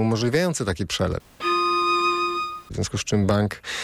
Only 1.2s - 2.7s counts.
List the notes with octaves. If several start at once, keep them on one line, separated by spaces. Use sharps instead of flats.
F4 D#6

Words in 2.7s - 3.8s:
W związku z czym bank